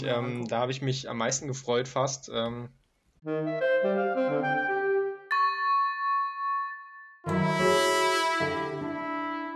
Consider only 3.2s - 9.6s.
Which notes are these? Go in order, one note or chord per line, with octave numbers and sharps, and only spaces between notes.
D#3
E5
C5
G3
F5
C4
D3
G5
G5
G4
C#6 A6
D#3 E3 F#3 E4
F#4 G#4 C#5
D3 G4 E5
D4 E4